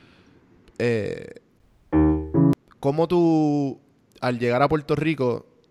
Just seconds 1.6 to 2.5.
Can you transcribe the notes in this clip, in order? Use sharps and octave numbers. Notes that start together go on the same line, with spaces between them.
D#2
C#3 E3